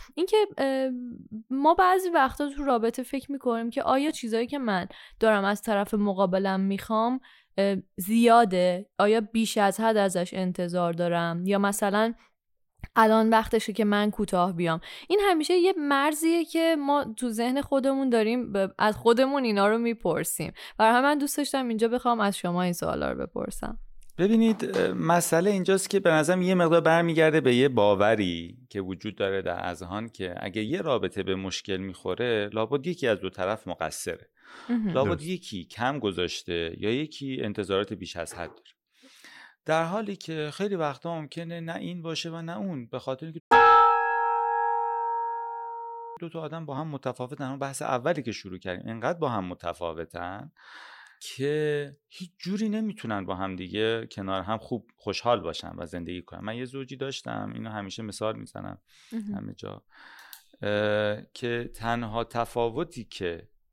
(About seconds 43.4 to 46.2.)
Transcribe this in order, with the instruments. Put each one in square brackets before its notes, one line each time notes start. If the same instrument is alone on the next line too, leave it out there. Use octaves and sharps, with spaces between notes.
[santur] A#4 G5 G#5 E6